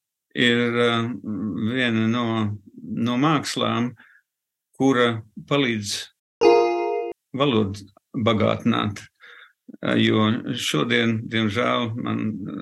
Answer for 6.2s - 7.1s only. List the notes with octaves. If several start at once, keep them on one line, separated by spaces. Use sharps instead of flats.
F4 G#4 A#4